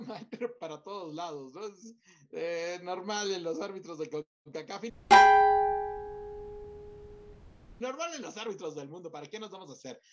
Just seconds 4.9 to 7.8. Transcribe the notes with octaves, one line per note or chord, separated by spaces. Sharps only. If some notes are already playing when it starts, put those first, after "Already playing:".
G#4 G5 B5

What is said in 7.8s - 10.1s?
normal en los árbitros del mundo. ¿Para qué nos vamos a hacer?